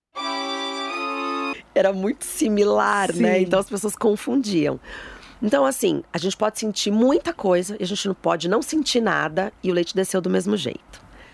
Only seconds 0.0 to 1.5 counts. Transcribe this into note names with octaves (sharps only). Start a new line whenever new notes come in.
C#4 E4 G4 D6
C#4 F4 A4 D#6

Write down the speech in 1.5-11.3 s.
Era muito similar, né? Sim. Então as pessoas confundiam. Então, assim, a gente pode sentir muita coisa e a gente não pode não sentir nada e o leite desceu do mesmo jeito.